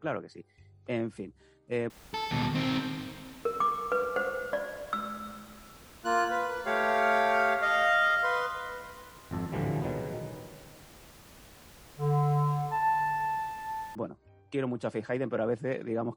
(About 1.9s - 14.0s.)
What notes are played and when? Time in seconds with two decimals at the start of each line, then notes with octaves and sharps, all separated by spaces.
2.14 A4
2.31 D#2 B2
2.55 D#3 C4
3.45 A#4
3.60 D6
3.92 B4
4.16 C5
4.53 D5
4.93 E6
6.05 A#3 F4 F#6
6.30 B4
6.66 A3 G4 C#5 F5
7.62 D#5 F5
8.23 B4 C6
9.31 G#1 F2 A4
9.52 D2 A2 D3 E3 F3 G3
9.82 B2 D#3 F#3 G#3 B3
11.99 D3
12.72 A5